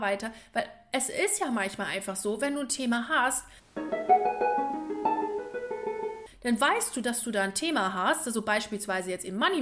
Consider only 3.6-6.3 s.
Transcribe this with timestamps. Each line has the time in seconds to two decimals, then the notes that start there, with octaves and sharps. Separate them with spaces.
3.76 D#4 C#5
3.92 A4 E5
4.08 G#4 F#5
4.25 B4 G#5
4.41 B4 G#5
4.58 C#4
4.73 D#4
4.90 G#4
5.05 D#4 A5
5.22 G#4
5.38 B4
5.54 B4
5.70 A4
5.86 A4
6.03 A4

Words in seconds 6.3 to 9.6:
dann weißt du, dass du da ein Thema hast. Also beispielsweise jetzt im Money